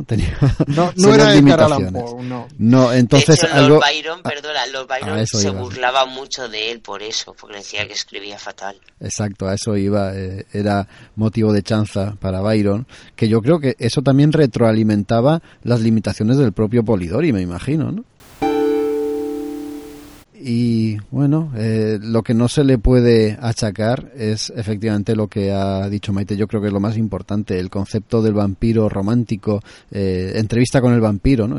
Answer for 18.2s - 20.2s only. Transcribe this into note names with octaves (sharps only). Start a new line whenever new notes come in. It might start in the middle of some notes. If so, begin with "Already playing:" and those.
D4 E4 A4 G5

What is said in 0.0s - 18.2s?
Tenía no, no era limitaciones. no. no, entonces de algo Lord Byron, perdona, Lord Byron se burlaba mucho de él por eso, porque decía que escribía fatal. Exacto, a eso iba, eh, era motivo de chanza para Byron, que yo creo que eso también retroalimentaba las limitaciones del propio Polidori, me imagino, ¿no?